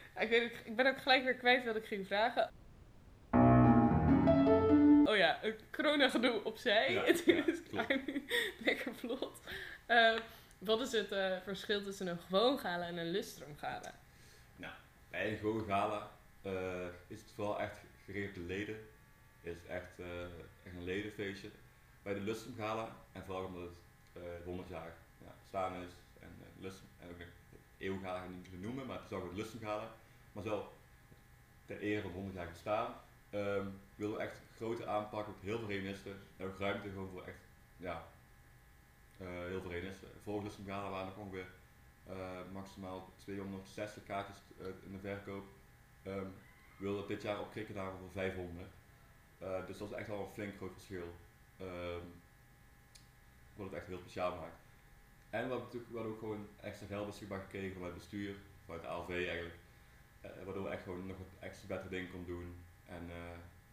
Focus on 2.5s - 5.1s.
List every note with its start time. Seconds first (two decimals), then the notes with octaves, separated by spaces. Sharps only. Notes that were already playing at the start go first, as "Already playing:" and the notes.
3.33 B1
3.64 A#2
3.91 D#2
4.08 F#2
4.27 E5
4.46 A4
4.69 D4